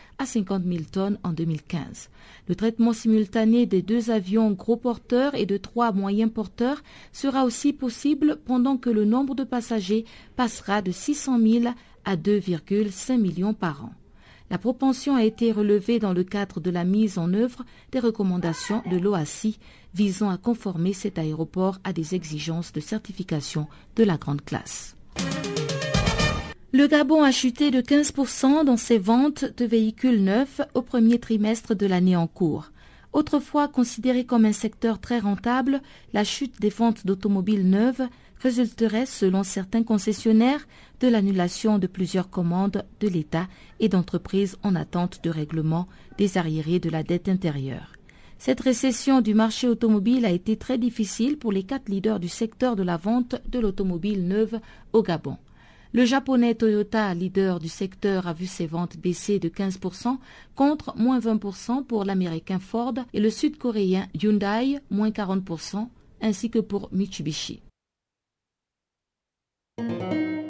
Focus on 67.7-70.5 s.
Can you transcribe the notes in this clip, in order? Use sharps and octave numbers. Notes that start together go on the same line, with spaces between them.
A#3
F3
F#3
D#4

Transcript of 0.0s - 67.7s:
à 50 000 tonnes en 2015. Le traitement simultané des deux avions gros porteurs et de trois moyens porteurs sera aussi possible pendant que le nombre de passagers passera de 600 000 à 2,5 millions par an. La propension a été relevée dans le cadre de la mise en œuvre des recommandations de l'OACI visant à conformer cet aéroport à des exigences de certification de la grande classe. Le Gabon a chuté de 15% dans ses ventes de véhicules neufs au premier trimestre de l'année en cours. Autrefois considéré comme un secteur très rentable, la chute des ventes d'automobiles neuves résulterait, selon certains concessionnaires, de l'annulation de plusieurs commandes de l'État et d'entreprises en attente de règlement des arriérés de la dette intérieure. Cette récession du marché automobile a été très difficile pour les quatre leaders du secteur de la vente de l'automobile neuve au Gabon. Le japonais Toyota, leader du secteur, a vu ses ventes baisser de 15% contre moins 20% pour l'américain Ford et le sud-coréen Hyundai, moins 40%, ainsi que pour Mitsubishi.